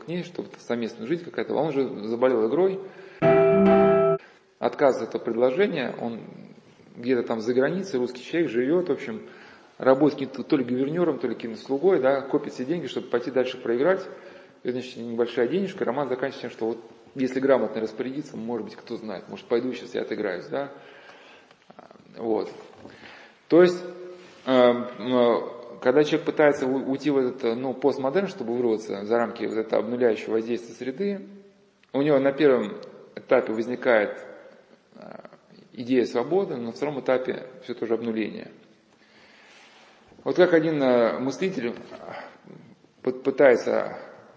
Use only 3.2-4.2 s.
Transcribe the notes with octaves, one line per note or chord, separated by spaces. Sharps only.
E3 E4 G4
G2
E4 G4
E3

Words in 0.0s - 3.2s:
к ней, чтобы совместно жить какая-то. Он уже заболел игрой,